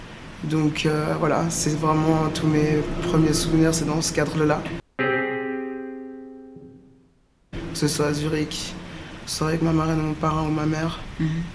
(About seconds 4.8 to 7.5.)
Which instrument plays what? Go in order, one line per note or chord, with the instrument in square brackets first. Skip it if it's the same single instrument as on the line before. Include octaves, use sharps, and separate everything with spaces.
[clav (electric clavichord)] C4 G4 G#4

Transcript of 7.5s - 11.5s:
que ce soit à Zurich, que ce soit avec ma marraine, mon parrain ou ma mère. Mhm.